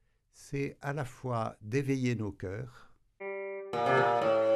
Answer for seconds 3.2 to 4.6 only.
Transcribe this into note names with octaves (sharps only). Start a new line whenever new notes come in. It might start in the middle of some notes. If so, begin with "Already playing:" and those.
Already playing: G3
A#2
C3
A#2
A2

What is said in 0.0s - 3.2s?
c'est à la fois d'éveiller nos cœurs,